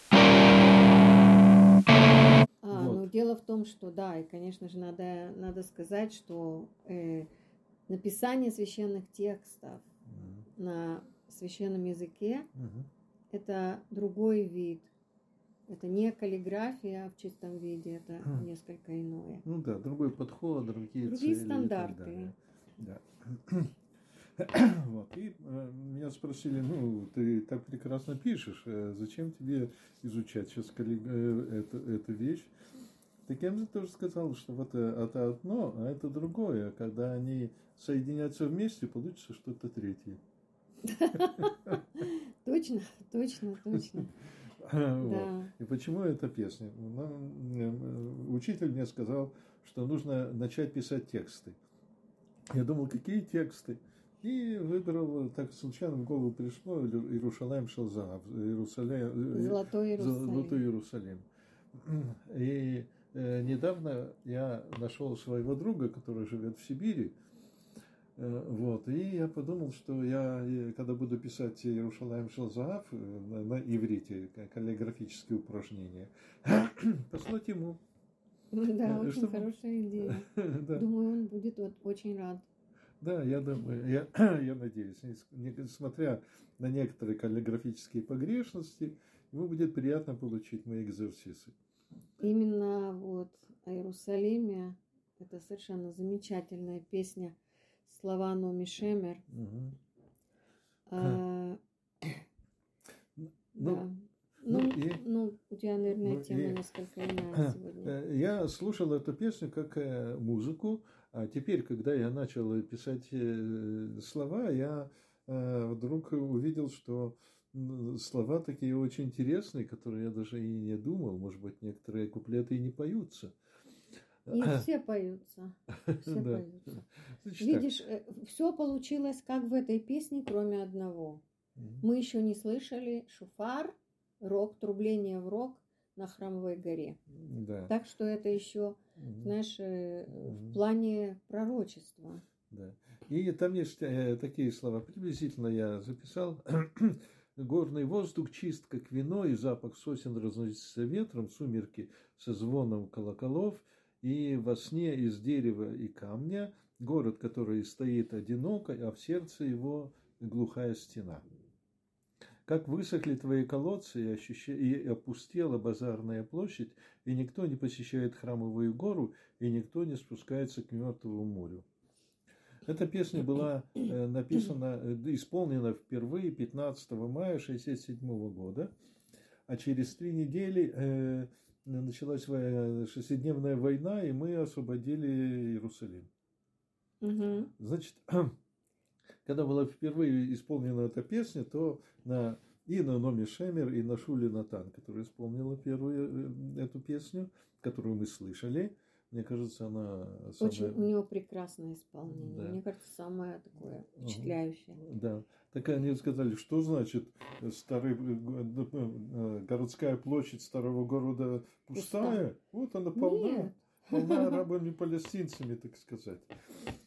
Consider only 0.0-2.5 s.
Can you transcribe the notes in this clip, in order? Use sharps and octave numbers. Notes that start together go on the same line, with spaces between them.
G3 C#4 F4 A#4 D5
C#3 A3 A#3